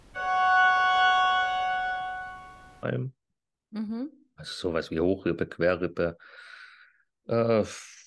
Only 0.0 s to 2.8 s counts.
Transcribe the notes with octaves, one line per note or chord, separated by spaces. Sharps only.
C#5 F#5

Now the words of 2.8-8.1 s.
allem. Mhm. Also sowas wie Hochrippe, Querrippe, äh,